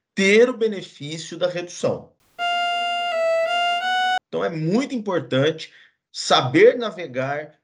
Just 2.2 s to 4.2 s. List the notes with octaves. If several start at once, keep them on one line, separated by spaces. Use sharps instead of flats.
F5
E5
F5
F#5